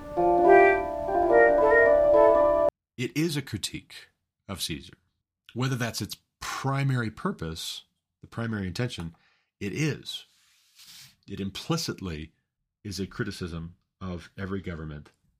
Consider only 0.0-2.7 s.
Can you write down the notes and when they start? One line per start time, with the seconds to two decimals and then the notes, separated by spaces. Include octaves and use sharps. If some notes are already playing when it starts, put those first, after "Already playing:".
Already playing: D4
0.17 F3 F4
0.38 D4
0.44 E4 G4
1.08 G4
1.15 F4
1.22 E4
1.29 D4 A#4
1.49 D4
1.58 E4 A4
1.71 A#4
1.78 E5
1.86 D4 D5
2.04 D5
2.13 E4 A4 E5
2.35 D4 D5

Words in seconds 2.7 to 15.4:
it is a critique of Caesar. Whether that's its primary purpose, the primary intention, it is. It implicitly is a criticism of every government